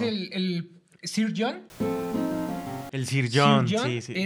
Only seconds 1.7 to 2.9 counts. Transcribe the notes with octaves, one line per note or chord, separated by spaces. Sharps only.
F3 A3 C4
F3
F3 C4 D#4
F3
F2 C#4 F4
C3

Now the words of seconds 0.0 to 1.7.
Es el, el Sir John.